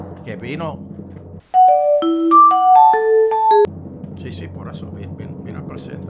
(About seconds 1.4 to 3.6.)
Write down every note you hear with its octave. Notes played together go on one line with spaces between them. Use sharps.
F#5
D5
E4
D6
F#5
A5
A4
A5
G#4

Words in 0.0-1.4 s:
que vino.